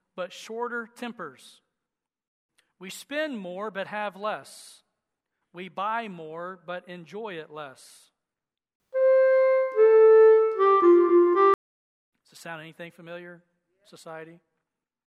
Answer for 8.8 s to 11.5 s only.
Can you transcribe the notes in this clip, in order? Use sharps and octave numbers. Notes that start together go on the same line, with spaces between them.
C5
A4
G4
F4
F4
G4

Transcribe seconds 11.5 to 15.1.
Does it sound anything familiar? Society.